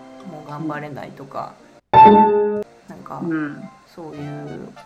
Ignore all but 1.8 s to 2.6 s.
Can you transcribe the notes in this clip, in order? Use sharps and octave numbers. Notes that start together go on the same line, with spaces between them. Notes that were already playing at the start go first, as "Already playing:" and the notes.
A5
G#3